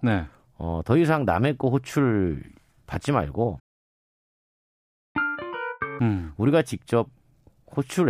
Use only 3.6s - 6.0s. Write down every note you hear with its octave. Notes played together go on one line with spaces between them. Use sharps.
D4 F6
F4 D5
A#4 B4 A#5 B5
C#3 A4 D6 G6